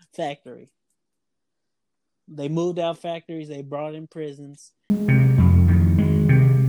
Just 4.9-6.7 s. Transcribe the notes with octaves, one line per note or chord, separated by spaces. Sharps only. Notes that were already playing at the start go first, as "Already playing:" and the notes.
Already playing: G#3
C3
F2
D#3
G#3
C3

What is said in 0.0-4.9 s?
factory. They moved out factories, they brought in prisons,